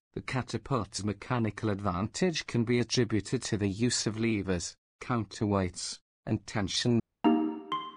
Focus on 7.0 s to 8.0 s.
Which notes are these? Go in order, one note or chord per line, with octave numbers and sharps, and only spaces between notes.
A#3 D#4 G4 A#5
C6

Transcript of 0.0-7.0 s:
The catapult's mechanical advantage can be attributed to the use of levers, counterweights, and tension